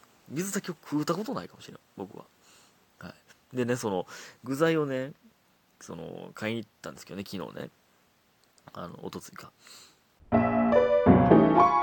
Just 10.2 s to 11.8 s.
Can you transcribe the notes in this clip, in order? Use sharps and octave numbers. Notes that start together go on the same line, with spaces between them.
A#1 E5
B4 D5
C#2 G#2 B2 F#3 B3
E3 G3 A3 C#4 D#4
F4 G#5 B5 C#6